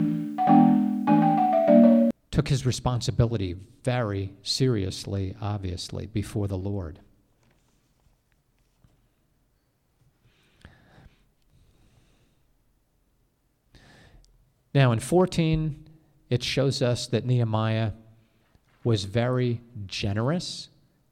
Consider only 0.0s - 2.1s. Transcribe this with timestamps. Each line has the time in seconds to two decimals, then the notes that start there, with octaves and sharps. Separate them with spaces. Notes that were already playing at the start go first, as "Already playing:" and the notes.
Already playing: E3 A3 D4
0.38 F#5
0.47 E3 G#3 B3 D4 G5
1.07 E3 A3 D4 G#5
1.22 G5
1.38 F#5
1.53 E5
1.68 G3 A#3 D4 D5
1.84 C#5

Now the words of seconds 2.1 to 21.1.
took his responsibility very seriously, obviously, before the Lord. Now, in 14, it shows us that Nehemiah was very generous